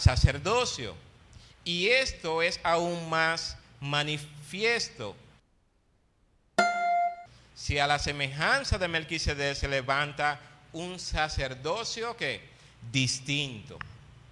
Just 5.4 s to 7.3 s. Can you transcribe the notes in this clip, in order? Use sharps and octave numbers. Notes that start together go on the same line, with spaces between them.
F5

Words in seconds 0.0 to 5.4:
sacerdocio. Y esto es aún más manifiesto,